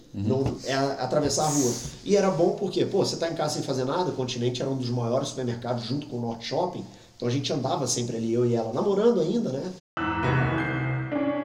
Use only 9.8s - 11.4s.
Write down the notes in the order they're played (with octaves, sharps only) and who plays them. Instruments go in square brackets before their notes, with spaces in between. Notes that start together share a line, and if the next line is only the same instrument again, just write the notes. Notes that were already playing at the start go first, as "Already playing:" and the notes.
[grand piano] E2 G#2 [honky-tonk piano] E6 F#6
[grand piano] F1 F#4 B4 [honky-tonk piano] C2
[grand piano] D1 D#3
G6 C7
[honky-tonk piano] C#4 D4